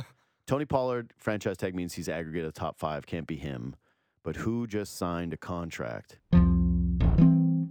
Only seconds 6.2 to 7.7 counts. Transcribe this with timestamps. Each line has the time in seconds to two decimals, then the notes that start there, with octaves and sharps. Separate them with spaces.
6.33 C2 F2 F3
7.00 D1 A1
7.18 E3 G3 C4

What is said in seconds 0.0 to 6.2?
Tony Pollard franchise tag means he's aggregated top five. Can't be him. But who just signed a contract?